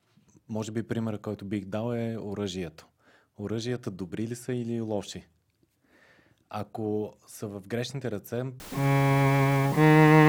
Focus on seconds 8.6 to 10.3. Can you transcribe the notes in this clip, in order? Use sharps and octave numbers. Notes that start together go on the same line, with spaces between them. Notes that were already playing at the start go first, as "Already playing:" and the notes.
C#3
D#3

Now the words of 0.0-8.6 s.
може би, примера, който бих дал е оръжието. Оръжията добри ли са или лоши? Ако са в грешните ръце,